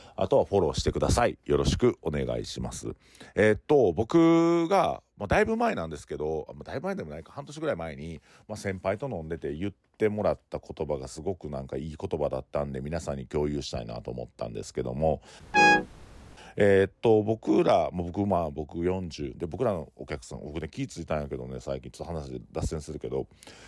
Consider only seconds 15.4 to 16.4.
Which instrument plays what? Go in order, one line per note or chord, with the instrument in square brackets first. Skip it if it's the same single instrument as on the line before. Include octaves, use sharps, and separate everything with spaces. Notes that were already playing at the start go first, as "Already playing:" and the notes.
[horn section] G#2 D#3 F#3 B3 G#5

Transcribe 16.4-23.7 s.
えー、っと、僕ら、もう僕、まあ僕40、で、僕らのお客さん、僕ね、気ぃいたんやけどね、最近ちょっと話で脱線するけど、